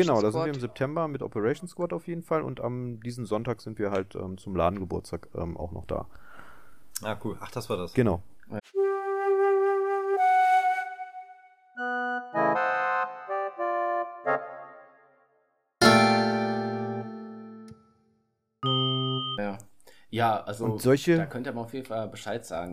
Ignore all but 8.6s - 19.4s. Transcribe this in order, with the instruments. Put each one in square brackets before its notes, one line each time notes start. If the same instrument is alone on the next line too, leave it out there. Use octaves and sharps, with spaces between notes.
[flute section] G4
F#5
[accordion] B3 F#6
C#3 E3 A3 E4 D#5 G#5
C5 F#5 A5 C6 D#6 E6
G4 D5
F4 D5
C#3 C4 A4 C#5 D#5 F5
[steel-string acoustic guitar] A#2 G4 G5 [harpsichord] A3 F4
[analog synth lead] C3 [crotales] D#6 G7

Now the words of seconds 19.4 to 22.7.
Ja, also Und solche- da könnt ihr mal auf jeden Fall Bescheid sagen.